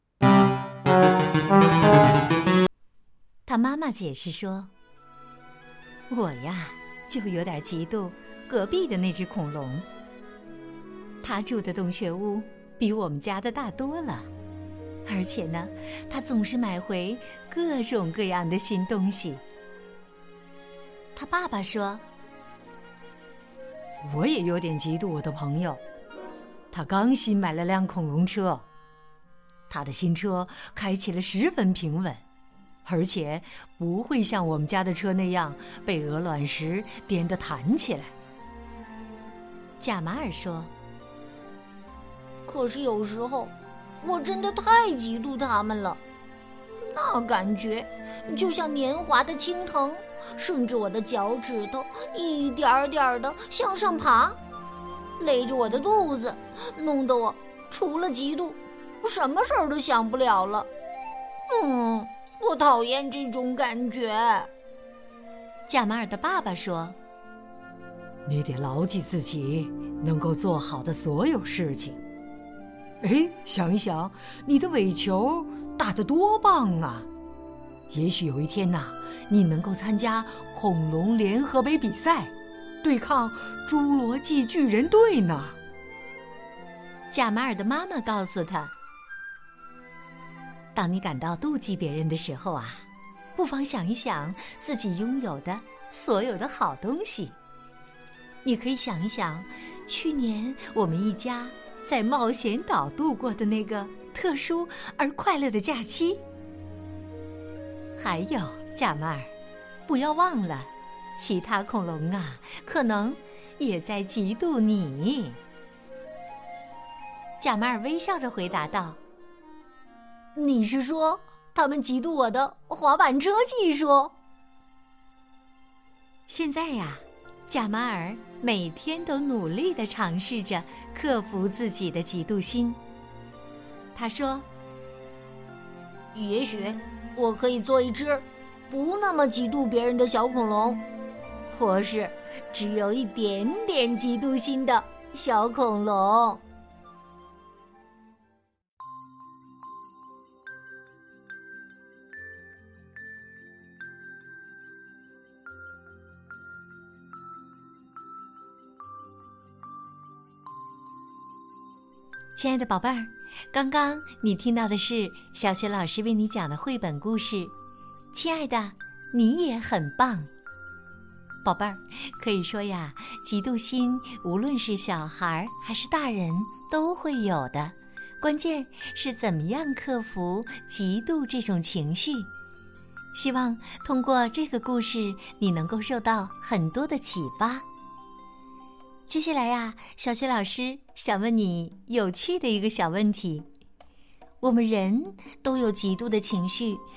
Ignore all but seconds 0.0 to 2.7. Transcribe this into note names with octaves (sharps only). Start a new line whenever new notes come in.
C3 G3
C#3 F#3
D#3
D#3
D#3
G3
E3
E3
D#3 G#3
D3
C3
D3
E3
F#3